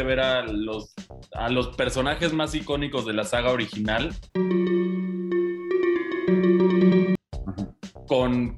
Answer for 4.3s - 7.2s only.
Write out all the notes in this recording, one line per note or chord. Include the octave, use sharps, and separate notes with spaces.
F#3 F#4
F4
F4
F4
F#4
F4
E4
F4
F#3 F#4
F4
F#3 F#4
F4
F#3 F#4
F#3 F#4